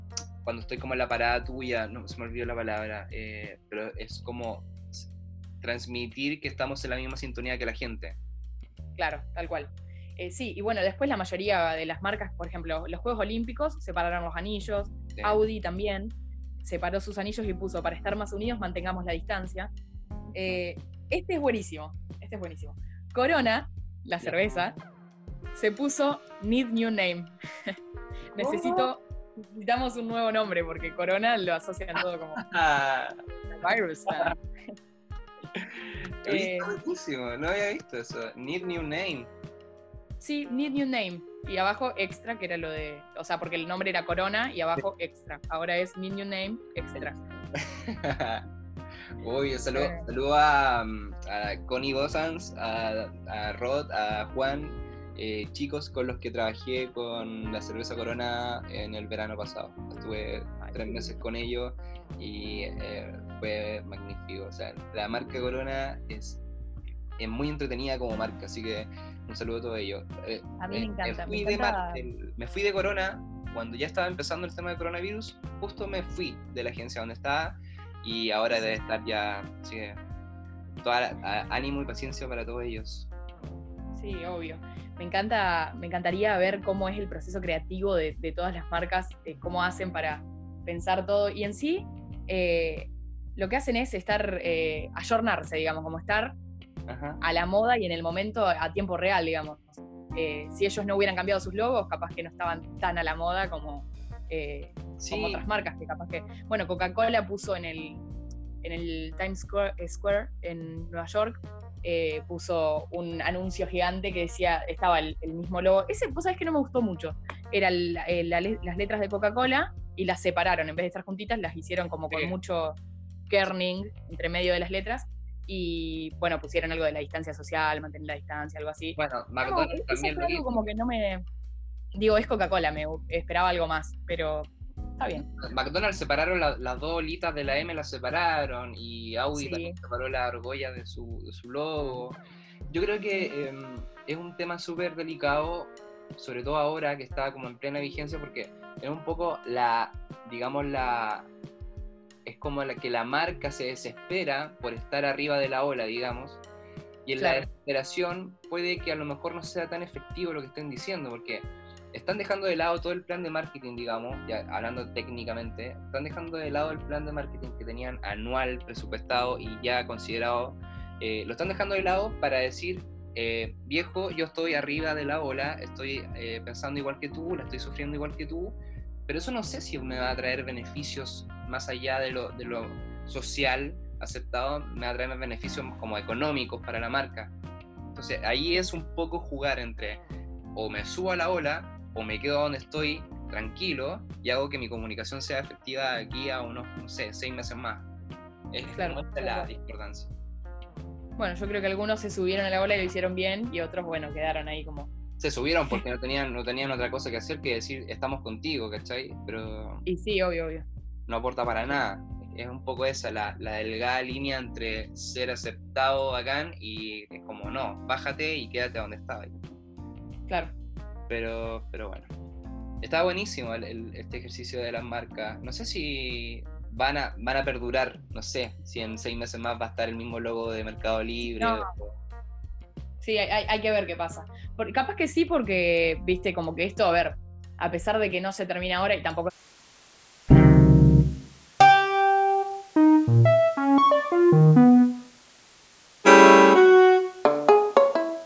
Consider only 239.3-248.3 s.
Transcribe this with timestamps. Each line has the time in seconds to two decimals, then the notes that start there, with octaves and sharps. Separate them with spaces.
240.30 C#2 C3 D#3 F#3
241.60 G4
242.76 D#4
243.07 A#2
243.25 E5
243.57 C#4
243.78 C#6
243.91 D5
244.12 F4
244.32 D#3
244.56 B3
246.05 G3 A3 C#4 E4 G#4
246.55 F#4
247.25 D3
247.49 G#4
247.77 C#5
247.95 E4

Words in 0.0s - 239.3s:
cuando estoy como en la parada tuya, no se me olvidó la palabra, eh, pero es como transmitir que estamos en la misma sintonía que la gente. Claro, tal cual. sí, y bueno, después la mayoría de las marcas, por ejemplo, los Juegos Olímpicos separaron los anillos, Audi también, separó sus anillos y puso, para estar más unidos, mantengamos la distancia. Eh, este es buenísimo, este es buenísimo. Corona, la cerveza, se puso Need New Name. Necesito, necesitamos un nuevo nombre porque Corona lo asocian todo como virus. eh, buenísimo, no había visto eso. Need New Name. Sí, Need New Name. Y abajo extra, que era lo de. O sea, porque el nombre era Corona y abajo extra. Ahora es Need New Name extra. Uy, saludo, saludo a, a, Connie Bosans, a, Rod, a Juan, eh, chicos con los que trabajé con la cerveza Corona en el verano pasado. Estuve tres meses con ellos y eh, fue magnífico. O sea, la marca Corona es, es muy entretenida como marca, así que un saludo a todos ellos. Eh, a mí me eh, encanta. Me fui, De, me fui de Corona cuando ya estaba empezando el tema de coronavirus. Justo me fui de la agencia donde estaba y ahora debe estar ya. Así que, toda ánimo y paciencia para todos ellos. Sí, obvio. Me encanta, me encantaría ver cómo es el proceso creativo de, todas las marcas, cómo hacen para pensar todo. Y en sí, lo que hacen es estar, eh, ayornarse, digamos, como estar a la moda y en el momento a tiempo real, digamos. Eh, si ellos no hubieran cambiado sus logos, capaz que no estaban tan a la moda como, eh, otras marcas que capaz que. Bueno, Coca-Cola puso en el, en el Times Square, en Nueva York, eh, puso un anuncio gigante que decía, estaba el, mismo logo. Ese, vos sabés que no me gustó mucho. Eran las letras de Coca-Cola y las separaron. En vez de estar juntitas, las hicieron como con mucho kerning entre medio de las letras y bueno, pusieron algo de la distancia social, mantener la distancia, algo así. Bueno, McDonald's también lo algo como que no me... Digo, es Coca-Cola, me esperaba algo más, pero está bien. McDonald's separaron las dos olitas de la M, las separaron, y Audi también separó la argolla de su, de su logo. Yo creo que em, es un tema súper delicado, sobre todo ahora que está como en plena vigencia, porque es un poco la, digamos, la, es como la que la marca se desespera por estar arriba de la ola, digamos, y en la desesperación puede que a lo mejor no sea tan efectivo lo que estén diciendo, porque están dejando de lado todo el plan de marketing, digamos, ya hablando técnicamente, están dejando de lado el plan de marketing que tenían anual, presupuestado y ya considerado, eh, lo están dejando de lado para decir, eh, viejo, yo estoy arriba de la ola, estoy eh, pensando igual que tú, la estoy sufriendo igual que tú, pero eso no sé si me va a traer beneficios más allá de lo, de lo social aceptado, me va a traer beneficios como económicos para la marca. Entonces ahí es un poco jugar entre o me subo a la ola o me quedo donde estoy tranquilo y hago que mi comunicación sea efectiva aquí a unos, no sé, seis meses más. Es claro, la discordancia. Bueno, yo creo que algunos se subieron a la ola y lo hicieron bien y otros, bueno, quedaron ahí como se subieron porque no tenían, no tenían otra cosa que hacer que decir estamos contigo, ¿cachai? Pero. Y sí, obvio, obvio. No aporta para nada. Es un poco esa, la, la delgada línea entre ser aceptado bacán y es como, no, bájate y quédate donde estabas. Claro. Pero, pero bueno. Está buenísimo el, este ejercicio de las marcas. No sé si van a, van a perdurar, no sé, si en seis meses más va a estar el mismo logo de Mercado Libre. Sí, hay, que ver qué pasa. capaz que sí, porque, viste, como que esto, a ver, a pesar de que no se termine ahora, y tampoco